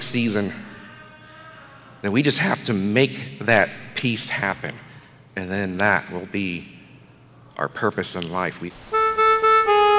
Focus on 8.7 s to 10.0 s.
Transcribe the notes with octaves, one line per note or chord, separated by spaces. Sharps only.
A4
A4
A4
G#4